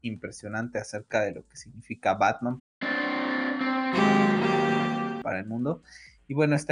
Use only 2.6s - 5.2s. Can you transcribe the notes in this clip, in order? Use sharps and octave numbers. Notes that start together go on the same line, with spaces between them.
C4 D4
C4
D#2 F#3 G#3 G4
A#3 G4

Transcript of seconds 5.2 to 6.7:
para el mundo. Y bueno, este